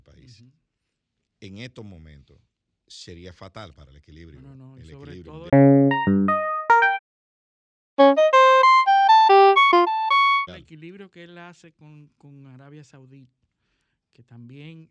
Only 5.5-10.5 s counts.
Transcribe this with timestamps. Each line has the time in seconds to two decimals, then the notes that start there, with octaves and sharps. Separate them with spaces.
5.53 C#3
5.91 A#5
6.07 G2
6.28 D#5
6.70 A#4
6.82 G5
7.99 C#4
8.17 D#5
8.33 C5
8.63 C6
8.87 G5
9.09 A5
9.29 G4
9.56 C#6
9.73 F4
9.87 A5
10.11 C#6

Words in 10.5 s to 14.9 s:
el equilibrio que él hace con, Arabia Saudita, que también